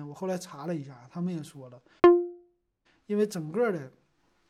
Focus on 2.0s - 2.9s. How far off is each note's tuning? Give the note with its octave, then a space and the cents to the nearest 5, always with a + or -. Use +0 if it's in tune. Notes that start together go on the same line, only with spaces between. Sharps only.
F4 +5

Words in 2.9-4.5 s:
因为整个的